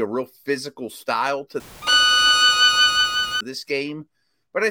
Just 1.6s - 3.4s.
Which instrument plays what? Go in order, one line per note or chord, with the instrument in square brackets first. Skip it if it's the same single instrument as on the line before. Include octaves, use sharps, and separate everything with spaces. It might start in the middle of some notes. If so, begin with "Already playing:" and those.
[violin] D#6 F#6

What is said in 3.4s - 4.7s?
this game. But I